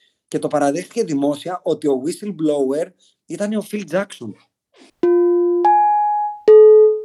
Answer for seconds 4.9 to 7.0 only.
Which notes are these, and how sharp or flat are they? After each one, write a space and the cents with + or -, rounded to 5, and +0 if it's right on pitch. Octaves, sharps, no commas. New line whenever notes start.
F4 +5
G#5 +10
A4 -40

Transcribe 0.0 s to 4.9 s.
και το παραδέχτηκε δημόσια ότι ο whistleblower ήταν ο Phil Jackson.